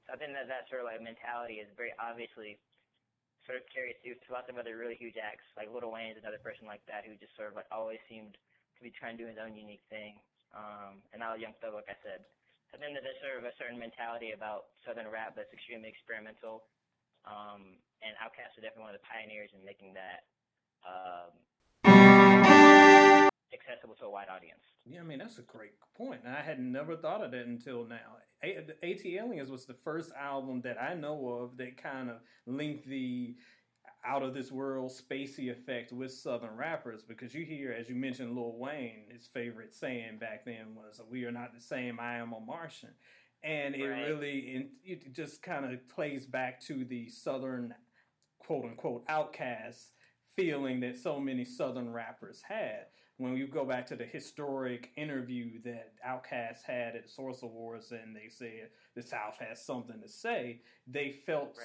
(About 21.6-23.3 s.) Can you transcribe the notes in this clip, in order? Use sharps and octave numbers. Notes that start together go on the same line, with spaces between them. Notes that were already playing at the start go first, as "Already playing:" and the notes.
B2 G3
D4 G4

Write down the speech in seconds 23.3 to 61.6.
accessible to a wide audience. Yeah, I mean that's a great point. I had never thought of that until now. A- ATLiens was the first album that I know of that kind of linked the out of this world spacey effect with southern rappers because you hear as you mentioned Lil Wayne his favorite saying back then was we are not the same I am a Martian and it right. really it just kind of plays back to the southern quote unquote outcast feeling that so many southern rappers had when you go back to the historic interview that Outkast had at Source Awards and they said the South has something to say, they felt right.